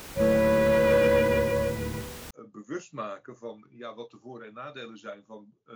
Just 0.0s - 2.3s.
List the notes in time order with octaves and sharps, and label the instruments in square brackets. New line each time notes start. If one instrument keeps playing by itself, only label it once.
[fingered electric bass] D1 A2 [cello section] D#2 B4 [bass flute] C#5